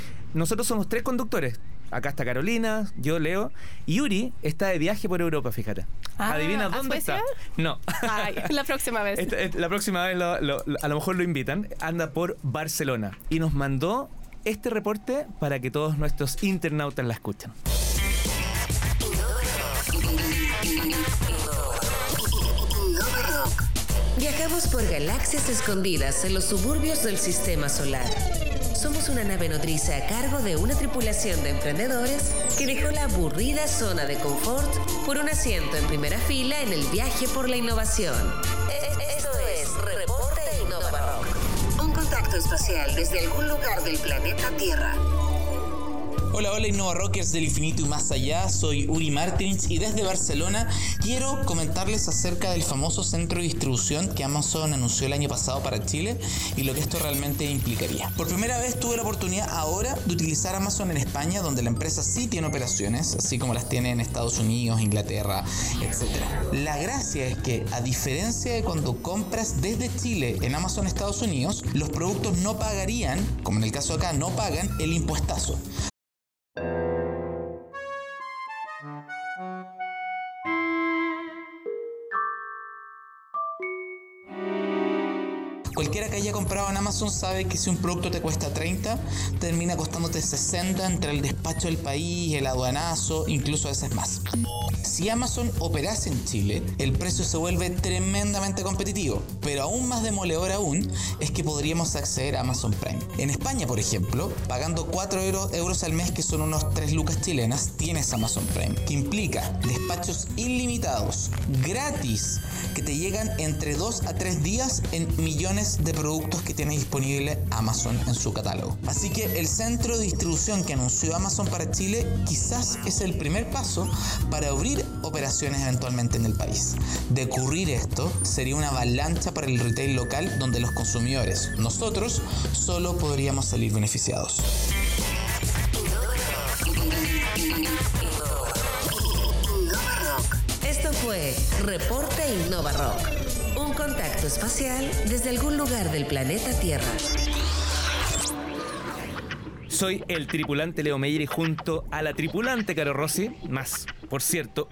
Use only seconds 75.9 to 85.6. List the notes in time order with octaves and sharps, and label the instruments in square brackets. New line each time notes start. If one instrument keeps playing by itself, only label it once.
[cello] E2 [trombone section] A#2 F3 C4 [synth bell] B4
[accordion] C#5
C6
A5
D#5
D3
F#5
F#3
[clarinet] F#5
[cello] E4 [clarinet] C6
[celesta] G#4 A#4
C#6 D6 E6 G6 A6
E5 D6
F#4 C#7
[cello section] G3 C#4 D#4 E4 F#4 G4